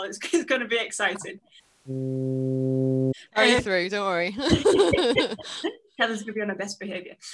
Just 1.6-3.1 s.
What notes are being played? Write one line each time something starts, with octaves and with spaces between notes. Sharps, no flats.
C3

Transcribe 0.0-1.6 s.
It's, it's going to be exciting.